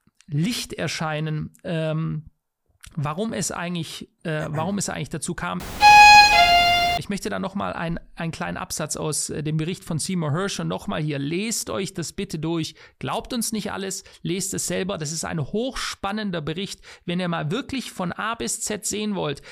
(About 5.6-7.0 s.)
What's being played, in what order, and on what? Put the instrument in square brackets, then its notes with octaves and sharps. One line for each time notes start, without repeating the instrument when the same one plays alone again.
[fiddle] G#5
F5